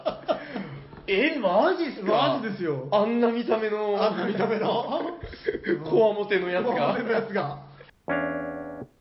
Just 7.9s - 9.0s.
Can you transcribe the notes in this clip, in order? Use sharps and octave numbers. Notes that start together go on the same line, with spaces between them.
E2 C#4 D4 F5